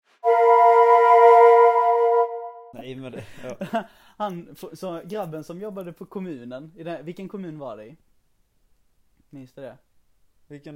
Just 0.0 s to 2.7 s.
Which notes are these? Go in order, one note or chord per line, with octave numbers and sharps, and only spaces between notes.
A#4 F5 B5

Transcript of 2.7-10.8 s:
Nej men det, ja. han, så grabben som jobbade på kommunen, i den, vilken kommun var det i? Minns du det? Vilken